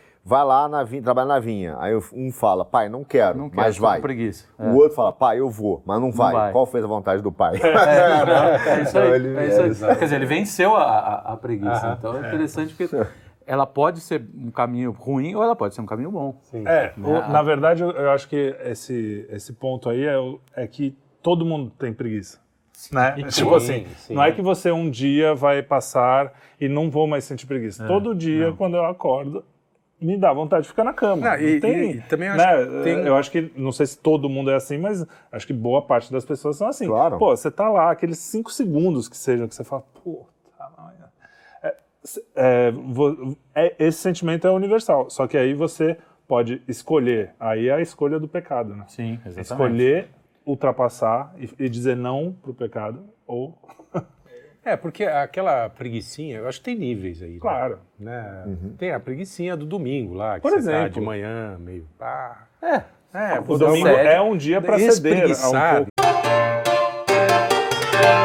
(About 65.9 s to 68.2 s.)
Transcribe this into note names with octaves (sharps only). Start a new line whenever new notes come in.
G4
F4 A4
A#2 A3 D4 F4
D4 F4
A#2 G3 D#4 G4
F4 A4
G4 A#4
A#4
A4
A#2 G3 G4
F4 A4